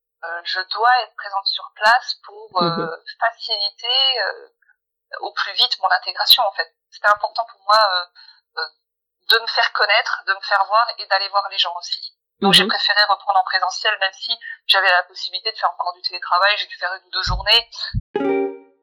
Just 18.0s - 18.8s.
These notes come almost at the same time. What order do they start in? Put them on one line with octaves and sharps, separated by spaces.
G#4 C#4 G4 A#4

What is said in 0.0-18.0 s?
euh, je dois être présente sur place pour euh, mhm. faciliter euh, au plus vite mon intégration en fait. C'était important pour moi de me faire connaître, de me faire voir et d'aller voir les gens aussi. Donc j'ai mhm. préféré reprendre en présentiel, même si j'avais la possibilité de faire encore du télétravail. J'ai dû faire une ou deux journées,